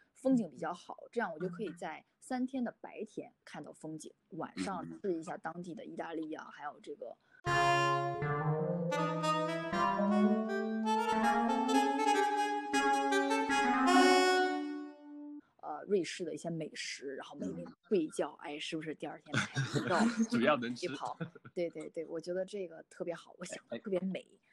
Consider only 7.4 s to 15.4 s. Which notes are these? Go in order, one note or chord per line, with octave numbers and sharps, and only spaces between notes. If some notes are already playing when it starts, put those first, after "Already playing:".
C#3 F4
D3
D#3
F3
E3
D4
D#4
D#4
E4
G3 F4
G#3
F#4
A3
G4
A4
A#4
A4
A3
A#3 G#4
C4 A4
A4
C#4 G#4
D4 A4
G#4
G4
G#4
G#4
C#4 G#4
G#4
G4
A4
C#4 G#4
B3
C4
F#4
D4
C#4
D4